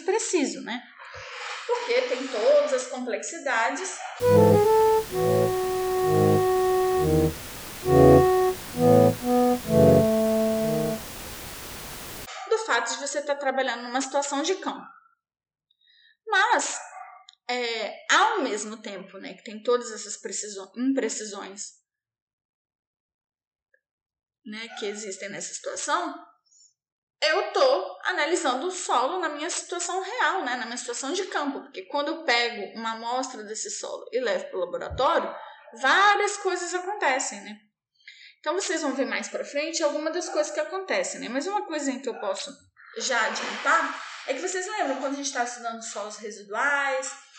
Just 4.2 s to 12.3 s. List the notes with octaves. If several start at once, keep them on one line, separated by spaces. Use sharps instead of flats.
G#2 E3 B4
A4
G#4
A4
A2 E3 F#4
G#2 D#3
E2 D#3
E2 C#3 E3 F#4
A2 E3 B3
B3
F#2 C#3 E3 A3
D#3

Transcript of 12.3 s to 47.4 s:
do fato de você estar trabalhando numa situação de campo. Mas, é, ao mesmo tempo né, que tem todas essas imprecisões né, que existem nessa situação, eu estou analisando o solo na minha situação real, né, na minha situação de campo, porque quando eu pego uma amostra desse solo e levo para o laboratório, várias coisas acontecem, né? Então vocês vão ver mais para frente algumas das coisas que acontecem, né? Mas uma coisinha que eu posso já adiantar é que vocês lembram quando a gente está estudando solos residuais,